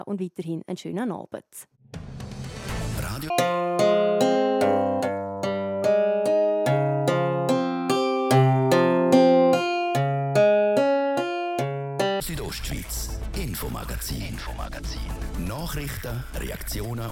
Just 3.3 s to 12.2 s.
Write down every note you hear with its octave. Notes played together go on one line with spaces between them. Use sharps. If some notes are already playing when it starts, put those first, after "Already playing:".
Already playing: F4
F3
G#3
C4
G2
G2
G3
G#3
D#4
C#3
F3
C4
G4
C3
F3
C4
F4
C#3
G#3
C#4
F4
C#3
G3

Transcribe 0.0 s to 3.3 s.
und weiterhin einen schönen Abend. Radio